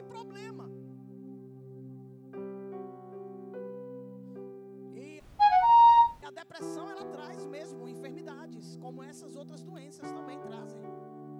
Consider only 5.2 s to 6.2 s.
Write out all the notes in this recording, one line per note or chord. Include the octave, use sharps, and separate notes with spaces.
G#5
F#5
A#5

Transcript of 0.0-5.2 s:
problema. E